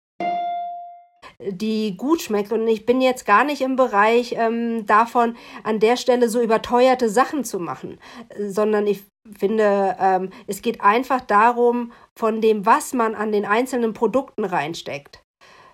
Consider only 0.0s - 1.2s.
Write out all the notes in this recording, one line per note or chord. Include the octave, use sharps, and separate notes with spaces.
F5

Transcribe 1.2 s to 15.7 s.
die gut schmeckt. Und ich bin jetzt gar nicht im Bereich ähm, davon, an der Stelle so überteuerte Sachen zu machen, sondern ich finde, ähm, es geht einfach darum, von dem, was man an den einzelnen Produkten reinsteckt,